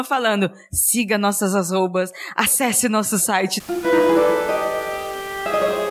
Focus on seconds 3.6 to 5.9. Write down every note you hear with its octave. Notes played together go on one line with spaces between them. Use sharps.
F4
E4 B4
D#4
E4
G#4
A4 D5
G4 D#5
G#4 E5
D#5
C#5
C5